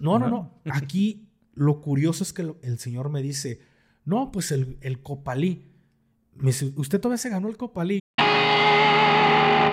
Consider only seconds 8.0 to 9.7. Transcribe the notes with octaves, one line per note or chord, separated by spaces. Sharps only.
D#2 G#4